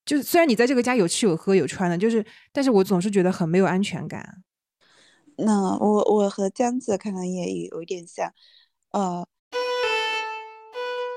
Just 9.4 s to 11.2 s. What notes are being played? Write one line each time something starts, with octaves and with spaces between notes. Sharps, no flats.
B4
A4
B4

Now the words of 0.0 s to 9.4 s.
就是虽然你在这个家有吃有喝有穿的，就是，但是我总是觉得很没有安全感。那我我和江子可能也有一点像，呃，